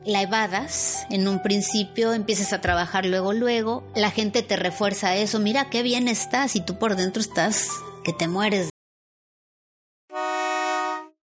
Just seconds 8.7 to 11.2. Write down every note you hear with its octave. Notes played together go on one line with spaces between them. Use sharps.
D#4 F#4 D#5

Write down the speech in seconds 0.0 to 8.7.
la evadas en un principio, empiezas a trabajar luego, luego, la gente te refuerza eso, mira qué bien estás y tú por dentro estás que te mueres